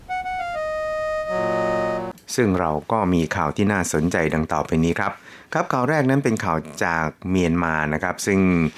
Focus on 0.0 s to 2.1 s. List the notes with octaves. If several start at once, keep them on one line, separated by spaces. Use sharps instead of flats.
F#5
F#5
F5
D#5
F#3
A#2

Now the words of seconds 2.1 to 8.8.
ซึ่งเราก็มีข่าวที่น่าสนใจดังต่อไปนี้ครับครับข่าวแรกนั้นเป็นข่าวจากเมียนมานะครับ ซึ่ง